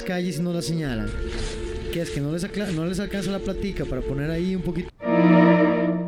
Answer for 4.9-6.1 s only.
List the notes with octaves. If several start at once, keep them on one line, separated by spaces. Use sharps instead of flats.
F3 A#3 D#4 E4 A#4 D5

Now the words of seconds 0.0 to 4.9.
calles y no la señalan? ¿Qué es que no les, no les alcanza la platica para poner ahí un poquito